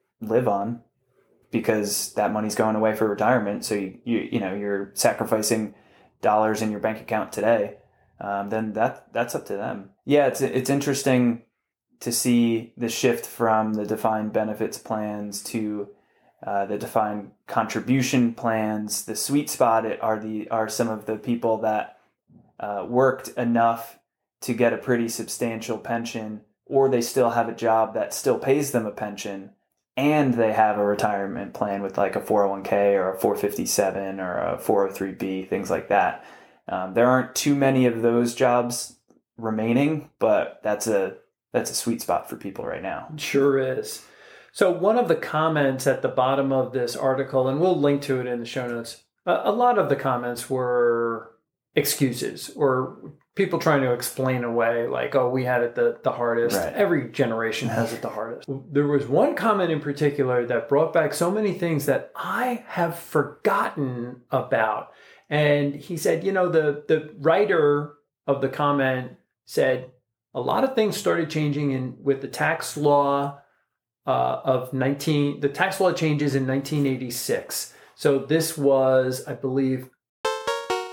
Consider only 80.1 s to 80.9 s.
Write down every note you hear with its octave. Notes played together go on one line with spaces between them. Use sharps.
A4 C5
A#4 C#5
F#4 A#4